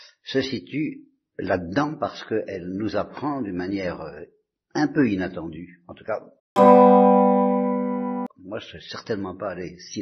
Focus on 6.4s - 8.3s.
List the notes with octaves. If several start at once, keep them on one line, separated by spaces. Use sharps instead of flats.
G3 B3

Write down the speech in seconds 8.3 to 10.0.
moi je ne suis certainement pas allé si